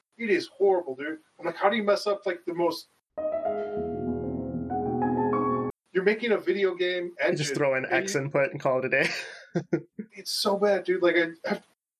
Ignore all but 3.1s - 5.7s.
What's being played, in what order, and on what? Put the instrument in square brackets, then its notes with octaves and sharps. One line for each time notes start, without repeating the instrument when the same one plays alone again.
[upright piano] D#5
E5
G#3 F5
G#3
E2
B2
E2
C4
E2
E2
G#3 F#5
B2 G5
C4 G#5
G#3 A5
C4 C#6
B2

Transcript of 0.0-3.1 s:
It is horrible, dude." I'm like, "How do you mess up like the most?"